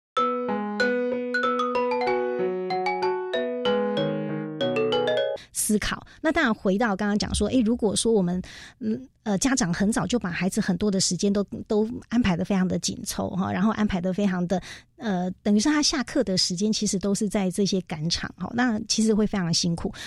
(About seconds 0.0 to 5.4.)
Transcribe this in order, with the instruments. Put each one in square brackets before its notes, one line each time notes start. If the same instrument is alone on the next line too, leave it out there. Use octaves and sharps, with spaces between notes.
[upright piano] B3 [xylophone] E6
[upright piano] G#3
[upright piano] B3 [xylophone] F#6
[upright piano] B3
[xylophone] F#6
[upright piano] B3 [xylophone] E6
[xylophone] D#6
[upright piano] B3 [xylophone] B5
[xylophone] A5
F#5
[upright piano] F#4 [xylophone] G#5
[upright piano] F#3
[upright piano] F#3 [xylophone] F#5
[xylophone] G#5
[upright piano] F#4 [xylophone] A5
[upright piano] B3 [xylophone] E5
[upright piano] G#3 [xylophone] B4
[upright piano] D#3 [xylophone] C#5
[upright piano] D#3
[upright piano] B2 [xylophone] C#5
[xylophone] A4
[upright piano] G#4 [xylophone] B4
[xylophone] D#5
C#5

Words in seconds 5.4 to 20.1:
思考。那当然回到刚刚讲说，哎，如果说我们嗯。呃，家长很早就把孩子很多的时间都都安排的非常的紧凑哈，然后安排的非常的呃，等于是他下课的时间其实都是在这些赶场哈，那其实会非常辛苦。